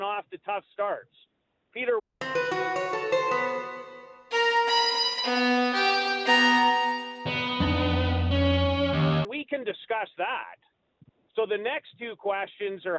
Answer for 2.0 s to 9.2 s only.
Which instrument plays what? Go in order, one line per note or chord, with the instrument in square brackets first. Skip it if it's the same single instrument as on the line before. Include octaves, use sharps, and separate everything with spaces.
[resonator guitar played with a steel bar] C4
B4
F#4
C#5
A4
C5
B3
[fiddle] A#4 A#5
B5
B3
G4
B3 A#5
[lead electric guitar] B3
[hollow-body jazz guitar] F2 D4 D#4
[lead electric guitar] C#4
D#2